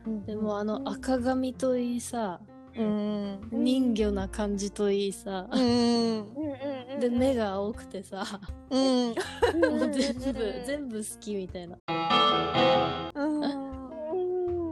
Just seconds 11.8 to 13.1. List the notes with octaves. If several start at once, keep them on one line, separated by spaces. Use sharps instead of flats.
E3
B3 D4 A4 D5
E2
C3 E3 B3 F#4
E2